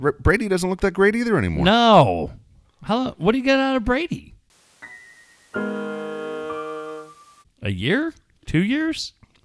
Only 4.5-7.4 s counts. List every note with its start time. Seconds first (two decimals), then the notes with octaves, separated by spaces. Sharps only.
4.82 A#6 B6
5.54 D#3 G#3 B3 F6
6.50 D6